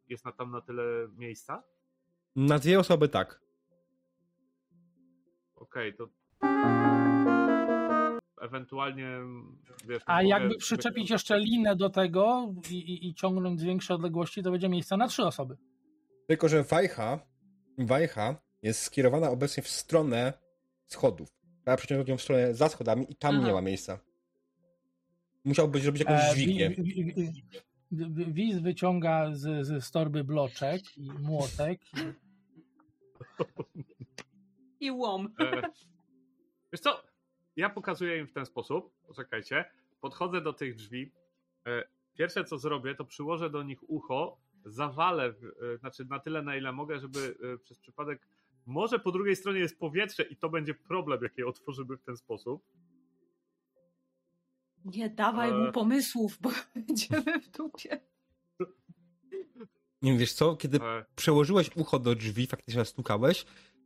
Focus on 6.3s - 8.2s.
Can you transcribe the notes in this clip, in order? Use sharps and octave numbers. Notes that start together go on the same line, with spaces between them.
C#4 G4
G#4
A#2 G4
G#4
C#4
G4
C#4
A#3 F4
A#3 E4
A#3 E4
A#3 D#4